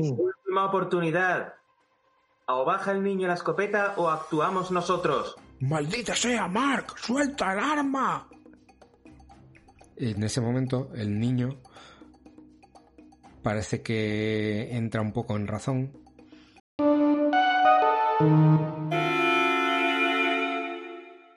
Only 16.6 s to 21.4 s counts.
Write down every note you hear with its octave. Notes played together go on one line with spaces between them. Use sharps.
D4
F#5
D#5
A4
D#3
C#4 F4 F#4 A4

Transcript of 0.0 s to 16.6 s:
última oportunidad. O baja el niño la escopeta o actuamos nosotros. ¡Maldita sea, Mark! ¡Suelta el arma! En ese momento, el niño parece que entra un poco en razón